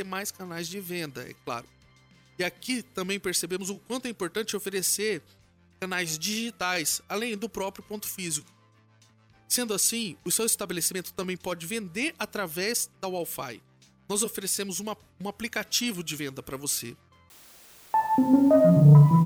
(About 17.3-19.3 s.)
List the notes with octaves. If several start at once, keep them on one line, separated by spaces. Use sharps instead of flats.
A5
C4
C#4
D#5
F3
D3
B5
E3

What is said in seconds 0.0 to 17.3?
mais canais de venda, é claro. E aqui também percebemos o quanto é importante oferecer canais digitais, além do próprio ponto físico. Sendo assim, o seu estabelecimento também pode vender através da Wi-Fi. Nós oferecemos uma, um aplicativo de venda para você.